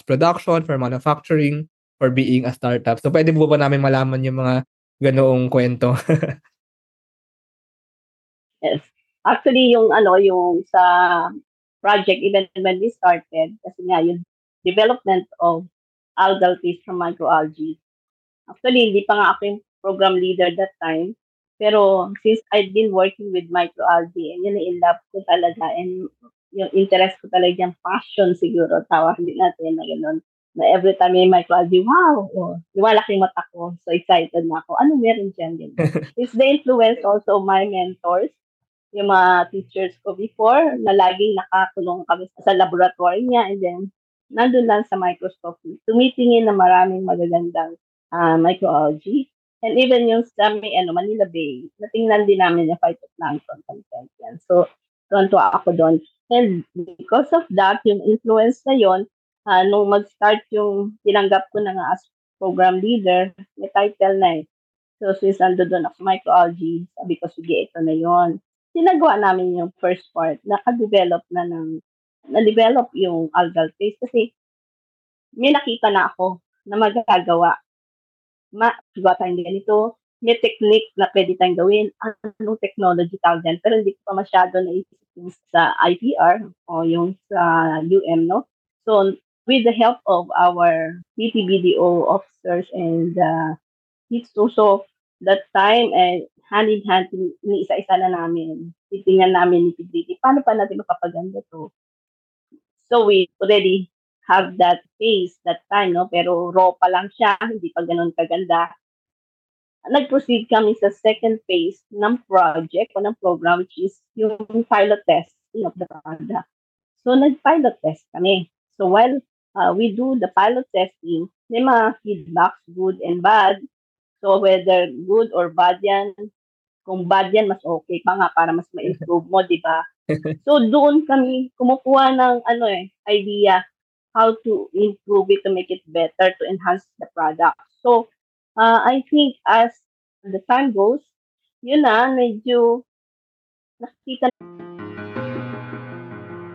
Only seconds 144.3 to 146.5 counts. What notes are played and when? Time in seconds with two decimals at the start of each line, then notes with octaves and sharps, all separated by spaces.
144.41 F3
144.59 F3
144.79 G#2
144.97 G#2
145.16 B2 C5
145.35 B2
145.53 B2
145.73 B2
145.92 F3
146.11 G#2
146.30 F3